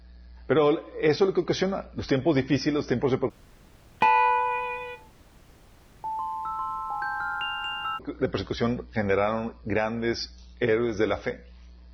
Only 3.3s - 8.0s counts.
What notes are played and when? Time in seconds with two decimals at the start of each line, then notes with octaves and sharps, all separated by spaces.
4.02 B4 A5
6.04 A5
6.19 C6
6.45 E6
6.59 C6
6.90 G#5
7.02 G6
7.20 F6
7.41 F7
7.64 F7
7.85 E6